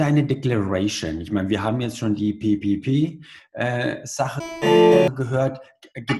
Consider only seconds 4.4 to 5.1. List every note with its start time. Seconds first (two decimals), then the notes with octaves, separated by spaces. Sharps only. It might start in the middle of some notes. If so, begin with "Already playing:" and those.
Already playing: E4
4.62 D3 F3 A3 D4
4.92 C#3 F#3